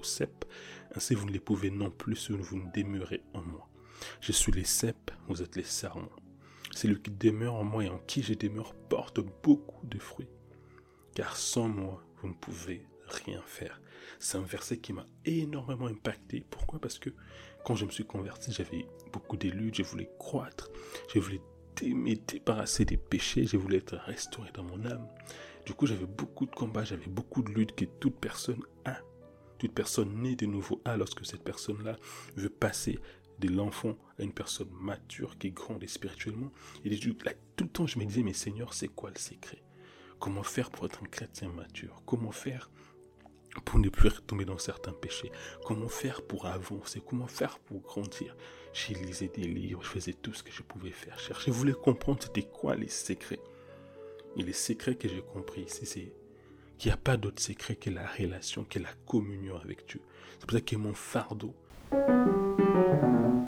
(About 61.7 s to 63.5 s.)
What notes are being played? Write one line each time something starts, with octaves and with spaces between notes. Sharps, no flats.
C#4
B3
G3
G3
F#3
D3
B2
A#2
B2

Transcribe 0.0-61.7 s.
cep, ainsi vous ne les pouvez non plus si vous ne demeurez en moi. Je suis les cèpes, vous êtes les sermons. Celui qui demeure en moi et en qui je demeure porte beaucoup de fruits. Car sans moi, vous ne pouvez rien faire. C'est un verset qui m'a énormément impacté. Pourquoi? Parce que quand je me suis converti, j'avais beaucoup d'élus, je voulais croître, je voulais me débarrasser des péchés, je voulais être restauré dans mon âme. Du coup, j'avais beaucoup de combats, j'avais beaucoup de luttes que toute personne a. Toute personne née de nouveau a lorsque cette personne-là veut passer de l'enfant à une personne mature qui grande spirituellement. Et tout le temps, je me disais, mais Seigneur, c'est quoi le secret? Comment faire pour être un chrétien mature? Comment faire pour ne plus retomber dans certains péchés. Comment faire pour avancer? Comment faire pour grandir? J'ai lisé des livres, je faisais tout ce que je pouvais faire. Je voulais comprendre c'était quoi les secrets? Et les secrets que j'ai compris c'est qu'il n'y a pas d'autre secret que la relation, que la communion avec Dieu. C'est pour ça que mon fardeau,